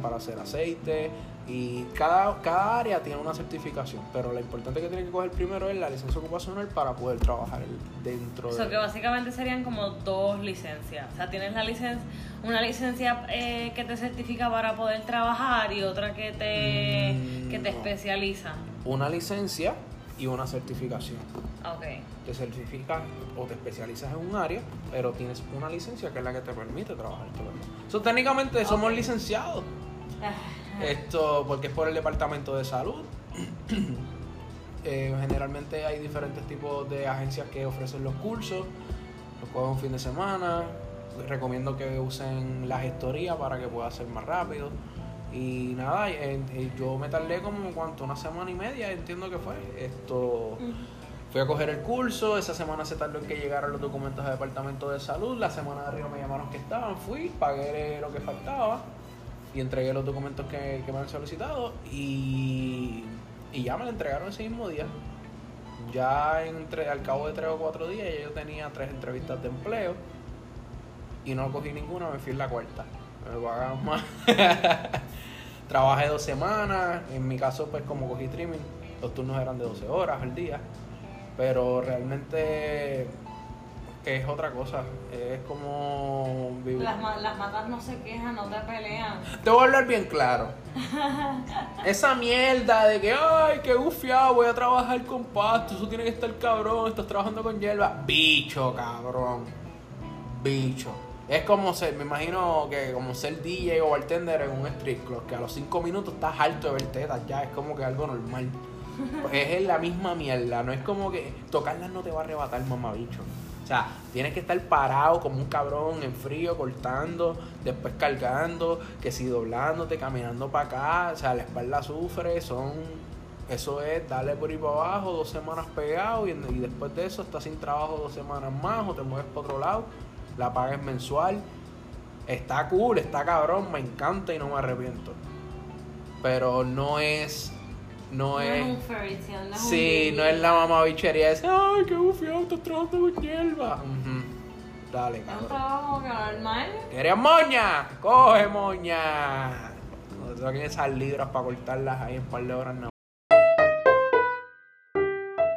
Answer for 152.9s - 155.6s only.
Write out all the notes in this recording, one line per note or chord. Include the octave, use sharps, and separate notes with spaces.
E5
D#5
C5
B4
G4
E5